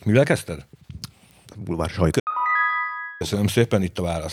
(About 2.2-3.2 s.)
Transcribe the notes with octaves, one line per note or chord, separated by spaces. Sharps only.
D#6
B5
B6
G#6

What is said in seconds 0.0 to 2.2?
Mivel kezdted? Bulvár sajtó.